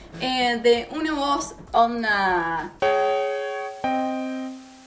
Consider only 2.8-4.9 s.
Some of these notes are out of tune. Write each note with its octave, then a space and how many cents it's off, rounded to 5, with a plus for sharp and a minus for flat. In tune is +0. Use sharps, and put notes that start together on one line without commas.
G#4 +10 C#5 +0 G5 -45
C4 +0 D#5 +0 G5 +0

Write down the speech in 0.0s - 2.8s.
Eh, de una voz onda...